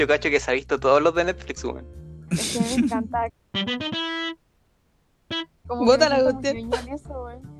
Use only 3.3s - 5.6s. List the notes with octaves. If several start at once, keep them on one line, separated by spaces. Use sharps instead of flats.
G3
B3
D#4
E4
E4